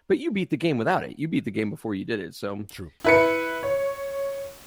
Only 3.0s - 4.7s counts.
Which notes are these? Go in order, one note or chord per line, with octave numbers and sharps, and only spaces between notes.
E4 B4 C#7
C#5